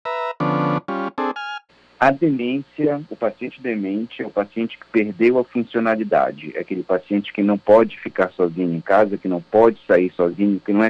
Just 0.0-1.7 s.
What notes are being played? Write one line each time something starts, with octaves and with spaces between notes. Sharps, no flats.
B4 E5 A#5
D3 F3 B3 C#4 D4
G3 C#4 F4
C4 D4 G#4 A4
G#5 F6